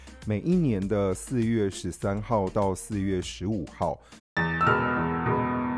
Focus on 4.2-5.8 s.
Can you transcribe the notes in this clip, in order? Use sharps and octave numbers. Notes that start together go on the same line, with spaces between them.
E2 A6
E6
B2 G#3 B3 F6
E2
B2 G#3 B3